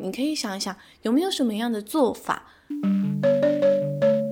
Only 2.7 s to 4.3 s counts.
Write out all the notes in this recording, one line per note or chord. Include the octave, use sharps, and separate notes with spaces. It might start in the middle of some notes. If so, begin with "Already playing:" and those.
Already playing: D4
G3
D3
B3 C#5
D4 D5
G3 C#5
D3
A3 C#5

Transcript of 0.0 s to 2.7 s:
你可以想一想，有没有什么样的做法，